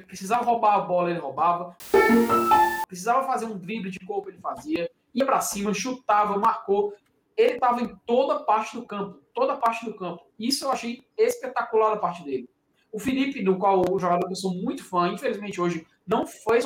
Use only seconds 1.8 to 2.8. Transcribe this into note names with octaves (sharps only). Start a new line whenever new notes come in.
A4
A#3
E6
A5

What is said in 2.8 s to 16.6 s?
Precisava fazer um drible de corpo, ele fazia. Ia para cima, chutava, marcou. Ele estava em toda parte do campo. Toda parte do campo. Isso eu achei espetacular da parte dele. O Felipe, do qual o jogador que eu sou muito fã, infelizmente hoje não fez